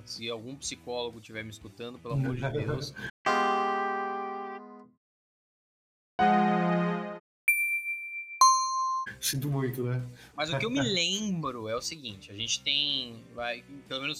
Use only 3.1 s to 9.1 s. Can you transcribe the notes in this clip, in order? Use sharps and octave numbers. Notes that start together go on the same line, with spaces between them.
G#3 B3 F4 G4
F3 G#3 D#5 F#5
D7
C6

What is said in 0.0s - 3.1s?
Se algum psicólogo estiver me escutando, pelo amor de Deus.